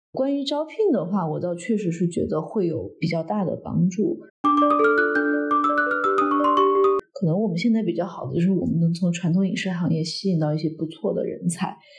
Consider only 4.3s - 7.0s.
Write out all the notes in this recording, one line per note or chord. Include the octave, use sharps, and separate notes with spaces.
D4 D6
D6
D5
D#6
A4
F6
F4 F#6
D4 G6
D5
D4 D6
E6
D5
F#6
B4 F6
G4 E6
D#6
D4
C#6
D5 C6
G4 C#6
G4
D#6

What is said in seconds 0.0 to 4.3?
关于招聘的话，我倒确实是觉得会有比较大的帮助。